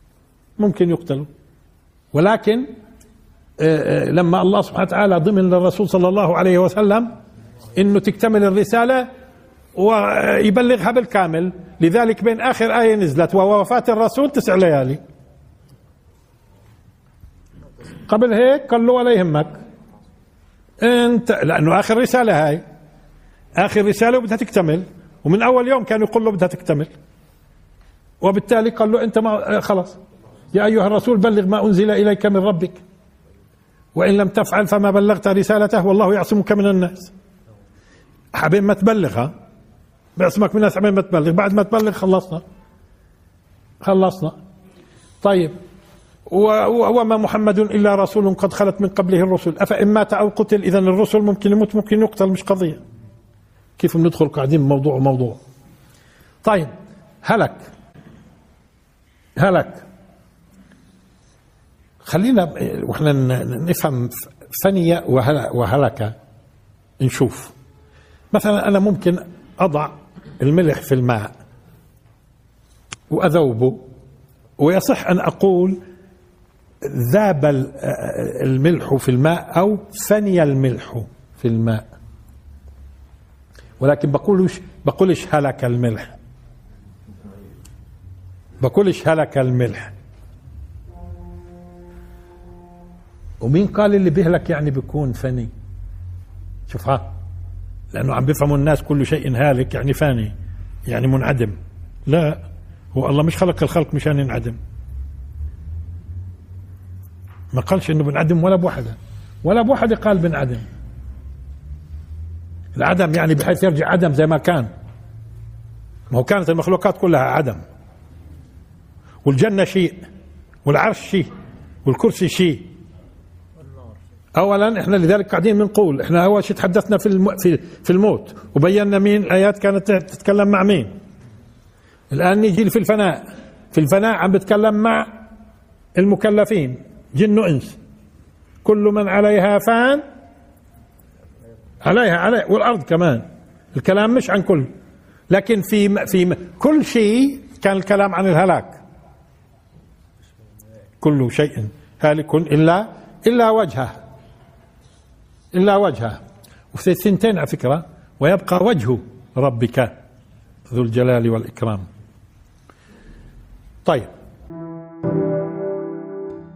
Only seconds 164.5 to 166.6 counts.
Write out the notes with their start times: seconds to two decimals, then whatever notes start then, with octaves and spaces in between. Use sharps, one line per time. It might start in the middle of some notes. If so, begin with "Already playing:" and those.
Already playing: E3 E4
165.03 E3 G3 D4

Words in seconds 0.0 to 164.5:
ممكن يقتلوا. ولكن آه، آه، لما الله سبحانه وتعالى ضمن للرسول صلى الله عليه وسلم إنه تكتمل الرسالة ويبلغها بالكامل. لذلك بين آخر آية نزلت وهو وفاة الرسول تسع ليالي. قبل هيك قال له ولا يهمك انت لأنه آخر رسالة هاي. آخر رسالة وبدها تكتمل ومن أول يوم كان يقول له بدها تكتمل. وبالتالي قال له أنت ما خلاص. يا أيها الرسول بلغ ما أنزل إليك من ربك. وإن لم تفعل فما بلغت رسالته والله يعصمك من الناس. حبين ما تبلغها بيعصمك من الناس حبين ما تبلغ. بعد ما تبلغ خلصنا. خلصنا. طيب. وما محمد إلا رسول قد خلت من قبله الرسل. أفإن مات أو قتل اذا الرسل ممكن يموت ممكن يقتل مش قضية. كيف بندخل قاعدين موضوع موضوع طيب هلك. هلك. خلينا وإحنا نفهم ثانية وهلك. نشوف. مثلا أنا ممكن أضع الملح في الماء وأذوبه ويصح أن أقول ذاب الملح في الماء أو فني الملح في الماء. ولكن بقولش بقولش هلك الملح. بقولش هلك الملح. ومين قال اللي بيهلك يعني بيكون فني شوف ها لأنه عم بيفهموا الناس كل شيء هالك يعني فاني يعني منعدم. لا هو الله مش خلق الخلق مشان ينعدم. ما قالش إنه بنعدم ولا بوحدة. ولا بوحدة قال بنعدم. العدم يعني بحيث يرجع عدم زي ما كان. ما هو كانت المخلوقات كلها عدم. والجنة شيء والعرش شيء والكرسي شيء. اولا إحنا لذلك قاعدين بنقول إحنا أول شيء تحدثنا في. في في الموت وبينا مين الايات كانت تتكلم مع مين. الآن نيجي في الفناء. في الفناء عم بتكلم مع المكلفين جن وإنس. كل من عليها فان عليها عليها والأرض كمان. الكلام مش عن كل لكن في في كل شيء كان الكلام عن الهلاك. كل شيء هالك إلا إلا وجهه. إلا وجهه. وفي الثنتين على فكرة ويبقى وجه ربك ذو الجلال والإكرام. طيب